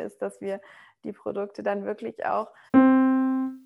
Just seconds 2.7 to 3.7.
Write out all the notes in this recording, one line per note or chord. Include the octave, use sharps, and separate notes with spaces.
C4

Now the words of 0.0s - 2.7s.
ist, dass wir die Produkte dann wirklich auch